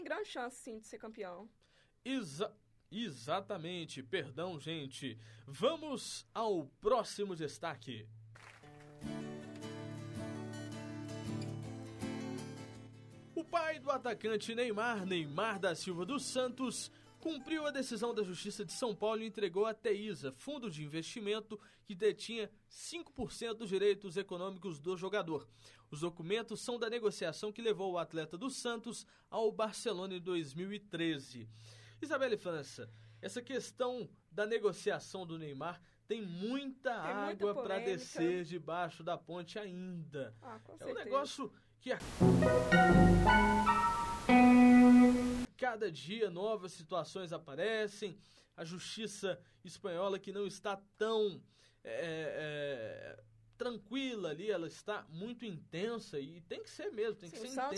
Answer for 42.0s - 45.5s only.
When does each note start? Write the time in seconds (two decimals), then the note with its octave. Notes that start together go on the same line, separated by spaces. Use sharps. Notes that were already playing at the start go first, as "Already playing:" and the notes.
42.20 F2 B2
42.42 B4 D#5
42.72 F3 F#5 F6 A#6
42.89 G1 F3
43.26 G#3 A5 B5 F#6 C#7
43.66 A#5 D6 E6
44.29 B3